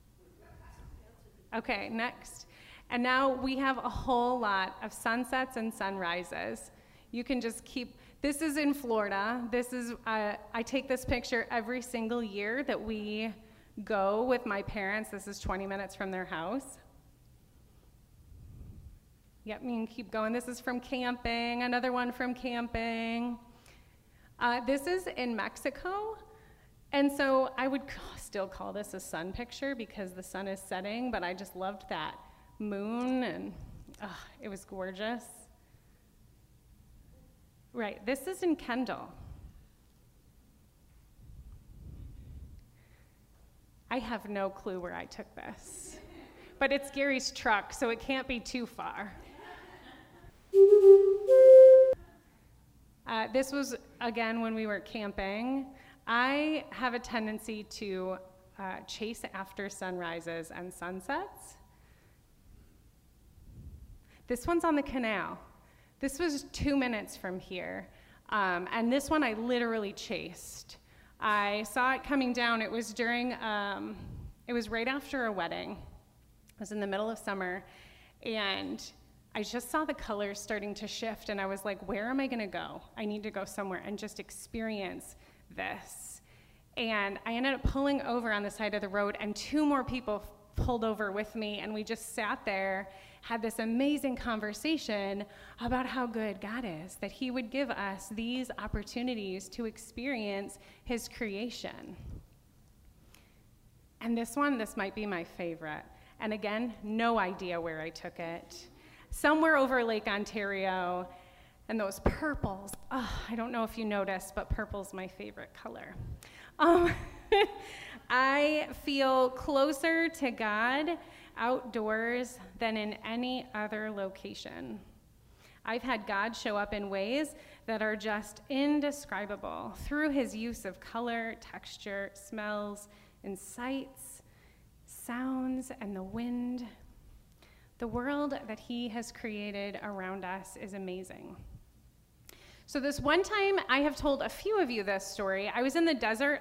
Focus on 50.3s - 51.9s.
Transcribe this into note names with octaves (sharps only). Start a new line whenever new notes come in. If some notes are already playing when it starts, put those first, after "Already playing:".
G4
G#4
G4
C5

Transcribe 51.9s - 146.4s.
Uh, this was, again, when we were camping. I have a tendency to uh, chase after sunrises and sunsets. This one's on the canal. This was two minutes from here. Um, and this one I literally chased. I saw it coming down. It was during, um, it was right after a wedding. It was in the middle of summer. And I just saw the colors starting to shift. And I was like, where am I going to go? I need to go somewhere and just experience this. And I ended up pulling over on the side of the road, and two more people pulled over with me, and we just sat there, had this amazing conversation about how good God is, that He would give us these opportunities to experience His creation. And this one, this might be my favorite. And again, no idea where I took it. Somewhere over Lake Ontario, and those purples. Oh, I don't know if you noticed, but purple's my favorite color. Um, I feel closer to God outdoors than in any other location. I've had God show up in ways that are just indescribable through his use of color, texture, smells, and sights, sounds, and the wind. The world that he has created around us is amazing. So, this one time, I have told a few of you this story. I was in the desert